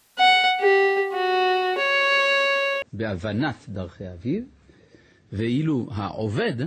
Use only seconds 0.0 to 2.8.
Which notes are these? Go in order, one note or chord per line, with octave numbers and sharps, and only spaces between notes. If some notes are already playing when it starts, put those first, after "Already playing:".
F#5
G4
F#4
C#5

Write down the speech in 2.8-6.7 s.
בהבנת דרכי אביו, ואילו העובד,